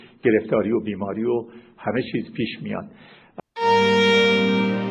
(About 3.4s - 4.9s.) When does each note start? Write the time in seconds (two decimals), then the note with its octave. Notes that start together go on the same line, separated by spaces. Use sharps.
3.57 G#2 G3 A#3 A#4
4.14 A#2 G3 C4 D#4 G4